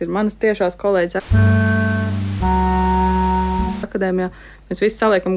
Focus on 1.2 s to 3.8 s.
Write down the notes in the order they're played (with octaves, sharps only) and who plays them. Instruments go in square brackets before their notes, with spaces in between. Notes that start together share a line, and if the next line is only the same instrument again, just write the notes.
[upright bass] G2 [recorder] A3
[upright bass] C#2 [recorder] F#3
[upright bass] G3 A3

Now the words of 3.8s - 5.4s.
akadēmijā. Mēs visi saliekam